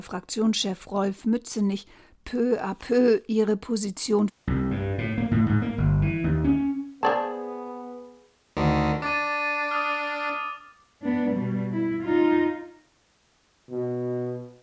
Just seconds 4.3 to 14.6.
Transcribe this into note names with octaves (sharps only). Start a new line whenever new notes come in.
C2
G2
A2
A#3
A2
G#2
A#3
G1
E3
D#2
C#4
B3 G#4 C5 D5 A5
D2 D3 D#3
D4 D6 A6 D#7
D#6 F6
B3 D4
B2 G3
E4
D#4 F4
B2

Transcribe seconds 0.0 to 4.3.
Fraktionschef Rolf Mützenich peu à peu ihre Position